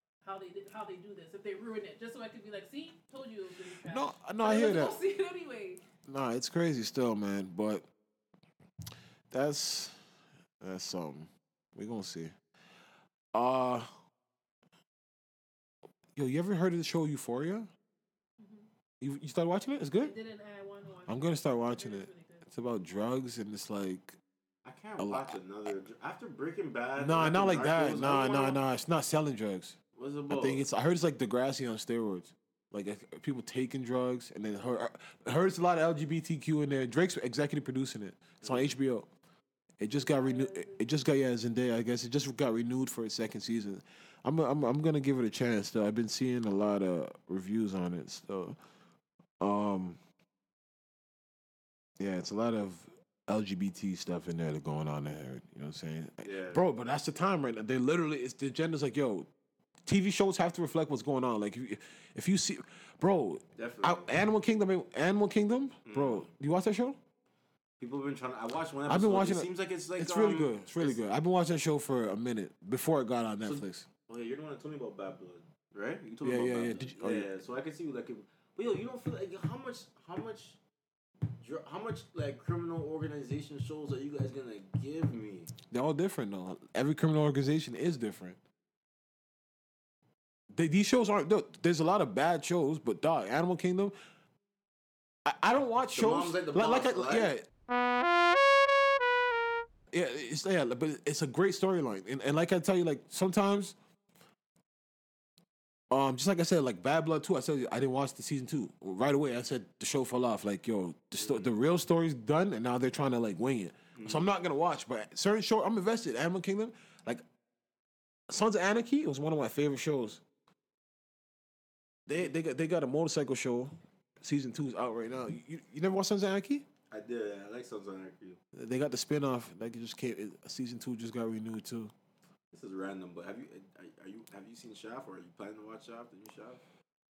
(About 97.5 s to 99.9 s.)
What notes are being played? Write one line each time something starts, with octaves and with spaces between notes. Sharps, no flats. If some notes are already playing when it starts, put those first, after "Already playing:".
B3
F4
C#5
C#5
B4
A#4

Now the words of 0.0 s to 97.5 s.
how they did, how they do this. If they ruin it, just so I could be like, see, told you it was gonna be. No, no, But I hear let's that. go See it anyway. Nah, it's crazy still, man. But that's that's something. We gonna see. Uh yo, you ever heard of the show Euphoria? You you started watching it? It's I good. didn't. I watch I'm gonna start watching it. really. It's about drugs and it's like I can't A watch lot. another after Breaking Bad nah, not like that. Narcos, Nah, I nah, nah. It's not selling drugs. What's it about? I think it's. I heard it's like Degrassi on steroids. Like uh, people taking drugs, and then her. I heard a lot of LGBTQ in there. Drake's executive producing it. It's on HBO. It just got renewed. It just got yeah Zendaya. I guess it just got renewed for its second season. I'm I'm I'm gonna give it a chance. Though I've been seeing a lot of reviews on it. So, um, yeah, it's a lot of LGBT stuff in there that's going on there. You know what I'm saying? Yeah. bro. But that's the time right now. They literally, it's the agenda's like, yo, TV shows have to reflect what's going on. Like, if you, if you see, bro, Definitely. I- Animal Kingdom, Animal Kingdom, bro. Do you watch that show? People have been trying. to... I watched one. Episode. I've been watching It it. seems like it's like It's really um, good. It's really good. I've been watching that show for a minute before it got on Netflix. Oh yeah, you're the one that told me about Bad Blood, right? You told me Yeah, about yeah, Bad yeah. Blood. You- oh, yeah, yeah. so I can see like, but yo, you don't feel like how much, how much, how much like criminal organization shows are you guys gonna give me? They're all different though. Every criminal organization is different. They, these shows aren't. look, There's a lot of bad shows, but dog, Animal Kingdom. I, I don't watch shows like the like, boss, I, right?